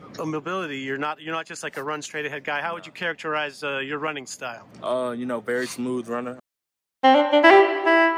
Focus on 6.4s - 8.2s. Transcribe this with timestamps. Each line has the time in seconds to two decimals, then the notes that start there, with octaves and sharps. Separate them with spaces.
7.04 C4
7.15 D4
7.33 D4
7.44 E4
7.51 G4
7.86 E4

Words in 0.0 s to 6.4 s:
mobility. You're not you're not just like a run straight ahead guy. How would you characterize uh, your running style? Uh, you know, very smooth runner.